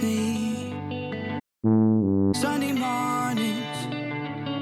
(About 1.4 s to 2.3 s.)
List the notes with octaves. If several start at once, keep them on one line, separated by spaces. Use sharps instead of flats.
A2
G2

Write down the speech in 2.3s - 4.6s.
Sunday mornings,